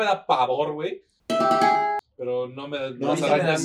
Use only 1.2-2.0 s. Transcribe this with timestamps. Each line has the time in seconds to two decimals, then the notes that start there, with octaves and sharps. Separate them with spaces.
1.30 E5
1.40 G4
1.51 G4
1.61 G#4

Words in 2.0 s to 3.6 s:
pero no me No, las sí me arañas.